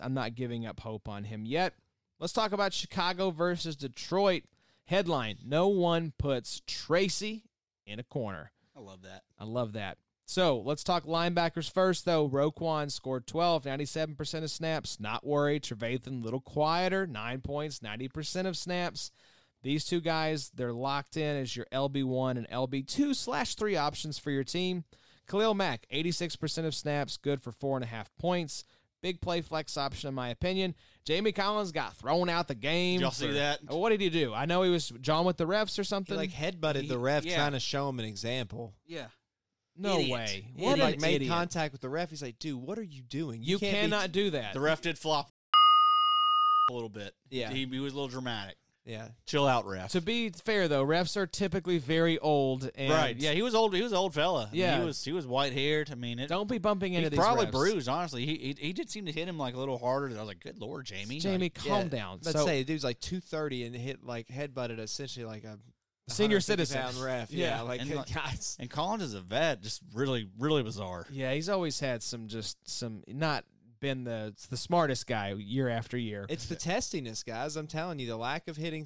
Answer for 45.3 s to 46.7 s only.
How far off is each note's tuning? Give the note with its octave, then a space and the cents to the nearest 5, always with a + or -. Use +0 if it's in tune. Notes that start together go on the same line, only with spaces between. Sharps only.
D#6 -10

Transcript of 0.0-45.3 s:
I'm not giving up hope on him yet. Let's talk about Chicago versus Detroit. Headline: No one puts Tracy in a corner. I love that. I love that. So let's talk linebackers first, though. Roquan scored 12, 97% of snaps. Not worried. Trevathan, little quieter, 9 points, 90% of snaps. These two guys, they're locked in as your LB1 and LB2 slash 3 options for your team. Khalil Mack, 86% of snaps, good for 4.5 points. Big play flex option, in my opinion. Jamie Collins got thrown out the game. Did y'all see for- that? What did he do? I know he was John with the refs or He something. like headbutted the ref yeah. trying to show him an example. Yeah. no idiot. way. He What like made idiot. contact with the ref. He's like, dude, what are you doing? You can't be- cannot do that. The ref did flop